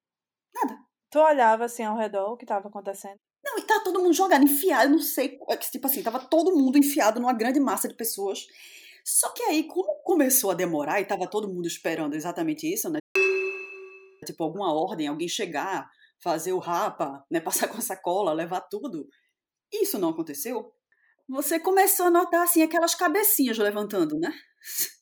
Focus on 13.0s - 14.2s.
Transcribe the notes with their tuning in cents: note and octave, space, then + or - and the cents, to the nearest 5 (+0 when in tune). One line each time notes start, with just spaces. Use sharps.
G4 -40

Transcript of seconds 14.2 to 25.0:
Tipo, alguma ordem, alguém chegar, fazer o rapa, né? Passar com a sacola, levar tudo. Isso não aconteceu. Você começou a notar, assim, aquelas cabecinhas levantando, né?